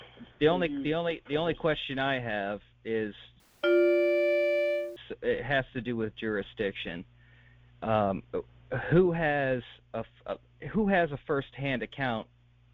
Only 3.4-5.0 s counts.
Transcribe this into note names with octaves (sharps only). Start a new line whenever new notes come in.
F4 D5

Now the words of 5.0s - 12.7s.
it has to do with jurisdiction. Um, who has a, a who has a first-hand account